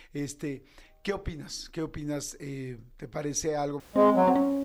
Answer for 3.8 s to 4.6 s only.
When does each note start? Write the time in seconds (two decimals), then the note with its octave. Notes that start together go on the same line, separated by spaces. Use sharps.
3.96 G#3 C4
4.15 F#3
4.28 C4
4.36 C#4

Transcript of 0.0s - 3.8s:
Este, ¿qué opinas? ¿Qué opinas? Eh, ¿Te parece algo?